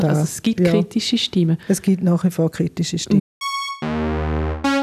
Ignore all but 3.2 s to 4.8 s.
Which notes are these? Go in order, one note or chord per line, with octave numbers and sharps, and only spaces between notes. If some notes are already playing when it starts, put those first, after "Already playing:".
C#6
D#2
C#4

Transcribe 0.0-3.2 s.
Also es gibt ja. kritische Stimmen. Es gibt nach wie vor kritische Stimmen.